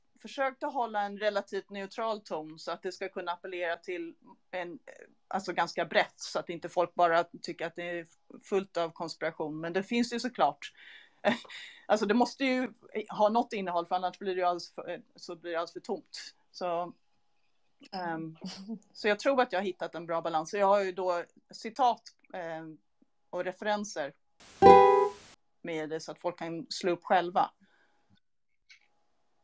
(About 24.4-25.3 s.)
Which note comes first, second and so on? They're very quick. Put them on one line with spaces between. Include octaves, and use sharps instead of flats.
G4 B4 G#4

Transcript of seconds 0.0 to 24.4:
försökt att hålla en relativt neutral ton så att det ska kunna appellera till en, alltså ganska brett så att inte folk bara tycker att det är fullt av konspiration. Men det finns ju såklart. Alltså det måste ju ha något innehåll för annars blir det alldeles för, så blir det alldeles för tomt. Så, ehm, så jag tror att jag har hittat en bra balans. Så jag har ju då citat ehm, och referenser